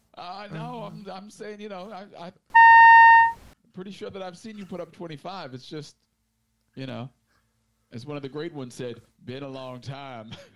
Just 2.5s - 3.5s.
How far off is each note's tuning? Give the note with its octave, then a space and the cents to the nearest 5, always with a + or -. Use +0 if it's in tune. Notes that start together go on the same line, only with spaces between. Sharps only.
A#5 -30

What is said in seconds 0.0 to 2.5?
Uh, no, I'm I'm saying you know I, I'm